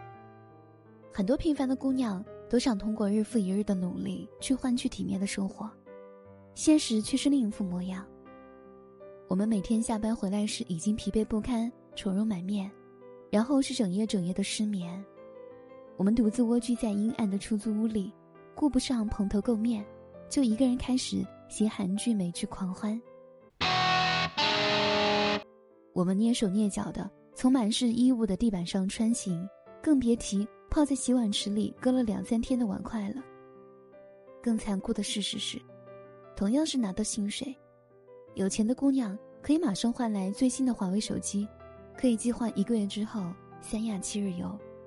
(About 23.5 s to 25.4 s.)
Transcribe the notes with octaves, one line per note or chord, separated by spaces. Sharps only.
E2 F#4
G#3 D4